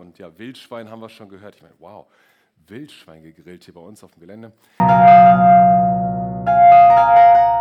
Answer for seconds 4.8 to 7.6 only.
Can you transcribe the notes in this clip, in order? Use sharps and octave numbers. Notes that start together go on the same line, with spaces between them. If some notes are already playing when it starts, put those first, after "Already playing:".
Already playing: C#2 B2 F#3 B3 A#5
F5 G#5
D#5 F#5
F5
F5 G#5
D#5 F#5
A#5
F5 G#5
F#5 A#5
F#5 A#5